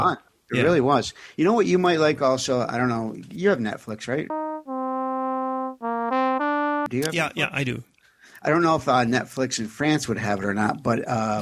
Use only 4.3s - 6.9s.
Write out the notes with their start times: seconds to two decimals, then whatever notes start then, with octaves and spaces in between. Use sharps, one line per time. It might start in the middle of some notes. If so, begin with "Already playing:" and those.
Already playing: D#4
4.68 C4
5.82 A#3
6.11 C4
6.39 D4